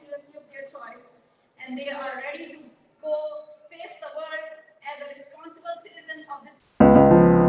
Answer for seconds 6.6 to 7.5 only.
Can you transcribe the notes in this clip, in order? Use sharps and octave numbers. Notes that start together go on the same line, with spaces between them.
C#2 B3
C#2
F3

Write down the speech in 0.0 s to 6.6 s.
university of their choice. And they are ready to go face the world as a responsible citizen of this